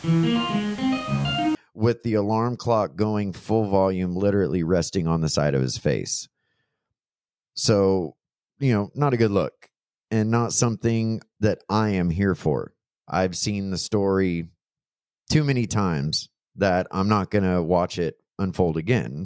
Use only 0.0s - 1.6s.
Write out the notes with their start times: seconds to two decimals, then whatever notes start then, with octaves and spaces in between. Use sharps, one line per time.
0.04 E3
0.23 A#3
0.35 F4
0.50 G#3
0.78 C4
0.92 D#5
1.08 C#2
1.25 F5
1.38 D#4